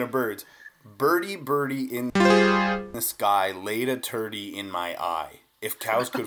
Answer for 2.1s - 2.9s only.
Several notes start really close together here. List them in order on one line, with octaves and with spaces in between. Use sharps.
G3 F4 C5 G#4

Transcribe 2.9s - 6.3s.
the sky laid a turdy in my eye. If cows could